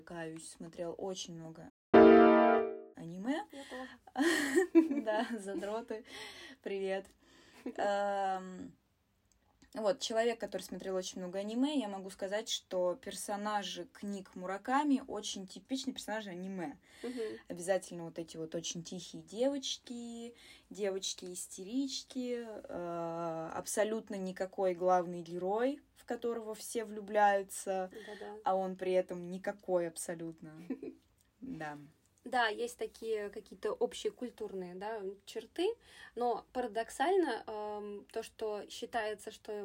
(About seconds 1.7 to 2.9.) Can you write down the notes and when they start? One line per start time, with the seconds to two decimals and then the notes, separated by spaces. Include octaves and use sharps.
1.94 A#3 E4 G4 A4 D#5 F5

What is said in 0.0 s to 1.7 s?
каюсь, смотрел очень много